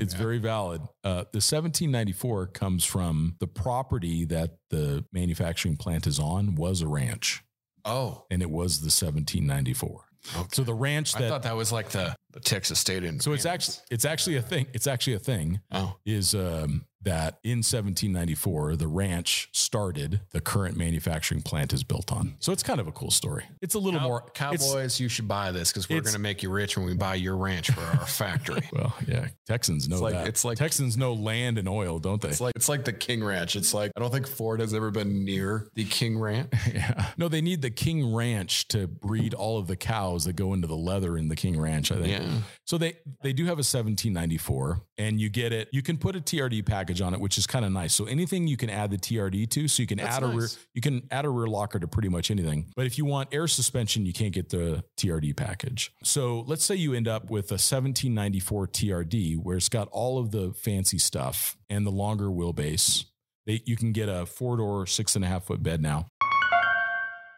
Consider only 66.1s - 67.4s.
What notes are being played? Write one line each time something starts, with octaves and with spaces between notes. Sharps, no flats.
C#6
C#6
F#6
F5
G6